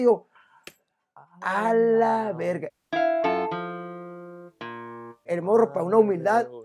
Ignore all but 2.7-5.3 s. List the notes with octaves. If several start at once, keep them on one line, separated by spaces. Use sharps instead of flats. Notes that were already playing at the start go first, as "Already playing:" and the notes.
E4 F5
F#2 F4 A4
F3
A#2